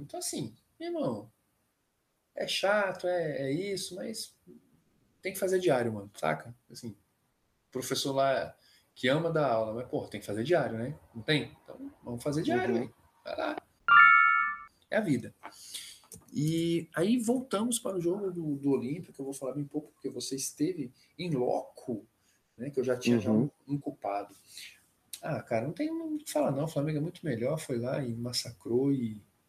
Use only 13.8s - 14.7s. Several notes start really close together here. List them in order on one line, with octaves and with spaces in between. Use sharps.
F6 D6 E6 A6 C#7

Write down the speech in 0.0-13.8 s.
Então, assim, irmão, é chato, é, é isso, mas tem que fazer diário, mano, saca? Assim, professor lá que ama dar aula, mas, pô, tem que fazer diário, né? Não tem? Então, vamos fazer diário, uhum. Vai lá,